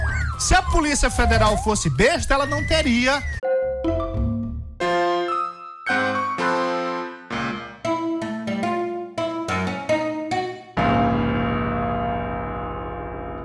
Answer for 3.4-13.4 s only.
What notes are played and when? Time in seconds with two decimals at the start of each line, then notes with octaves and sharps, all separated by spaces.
3.43 C5 F#5
3.62 C2
3.84 F1 E2 E4 E5
4.00 D6
4.14 C#2 G#2 A#3
4.43 D1
4.80 F3 F4 C5
5.28 D#6 E6
5.86 G#2 C4 F#5 F#6 G6 C#7
6.15 C#6
6.38 F3 C4 A4 B5 C6 F#6
7.30 C#2 A#2
7.85 E4
8.22 A3
8.47 G3
8.63 F4
9.18 E4
9.48 F#2
9.67 C#4
9.89 D#4
10.31 F#4
10.77 F1 A#1 G#2 C#3 F5